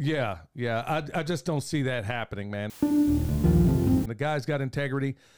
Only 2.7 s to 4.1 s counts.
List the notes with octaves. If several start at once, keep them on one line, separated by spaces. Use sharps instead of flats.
D4
D#1
D2
A#1 D#2 F3
F2 C3 F3
G#2 B3 C4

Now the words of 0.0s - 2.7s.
Yeah, yeah. I, I just don't see that happening, man.